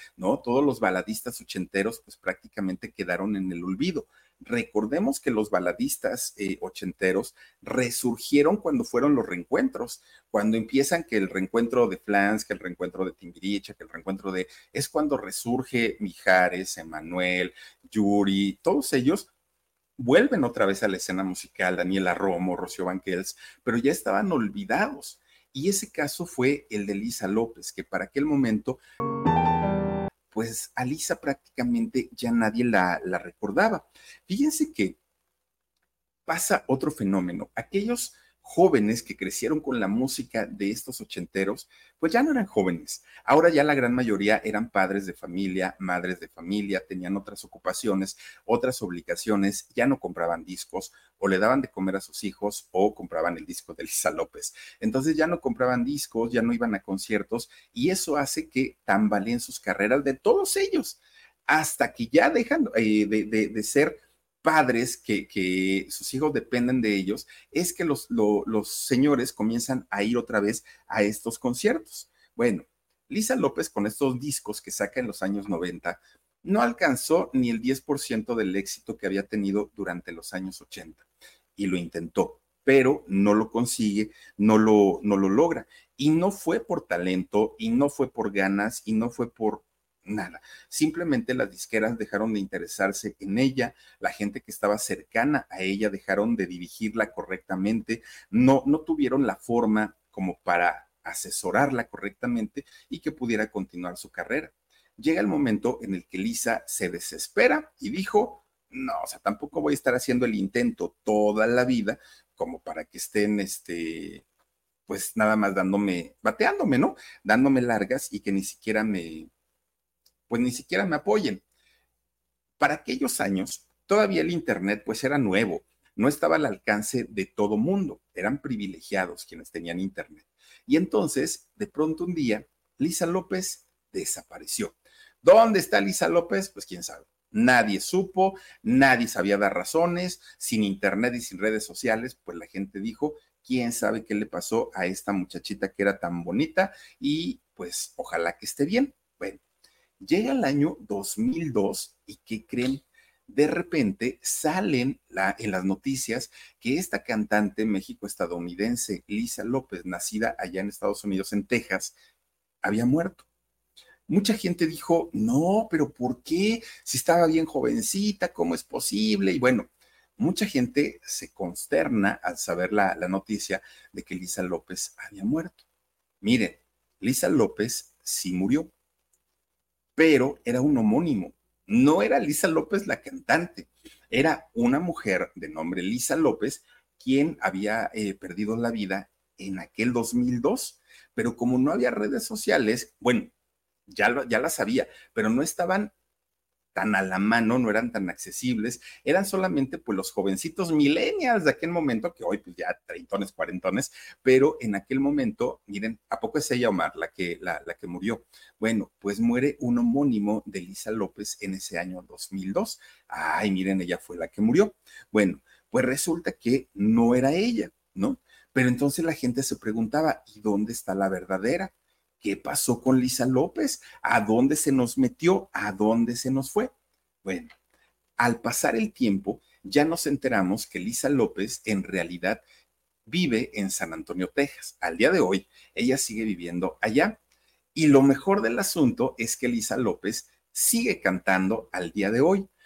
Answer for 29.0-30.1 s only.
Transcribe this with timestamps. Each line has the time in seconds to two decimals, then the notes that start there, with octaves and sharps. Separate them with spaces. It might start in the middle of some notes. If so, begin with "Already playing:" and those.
Already playing: C#3 A#3 C#6
29.25 E2 A5
29.36 G5
29.45 A5
29.62 G3